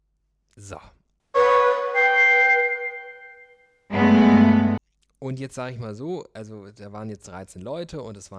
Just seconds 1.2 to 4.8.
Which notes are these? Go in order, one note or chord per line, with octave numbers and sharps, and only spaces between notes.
B4 C#5
B4 G5 C7
G2 G#3 A3 B3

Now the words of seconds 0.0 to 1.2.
So.